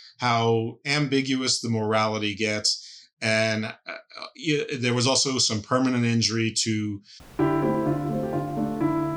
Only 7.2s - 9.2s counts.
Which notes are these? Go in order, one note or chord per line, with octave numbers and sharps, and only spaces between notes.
D3 E4 G4
A3 C4 E4 G4
D3 F4
A3 C4
G4
D3 F4
A3 D4
D3 E4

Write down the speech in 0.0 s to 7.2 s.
how ambiguous the morality gets, and uh, there was also some permanent injury to